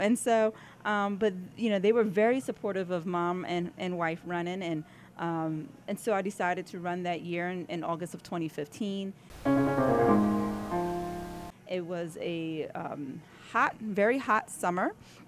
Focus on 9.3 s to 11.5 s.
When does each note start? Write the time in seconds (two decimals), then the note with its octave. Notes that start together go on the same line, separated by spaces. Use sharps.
9.45 C#3 C#4
9.56 C#3 C#4
9.67 C#3 C#4
9.77 C3 C4
9.88 A#2 A#3
9.98 A#2 A#3
10.08 G#2 G#3
10.71 F3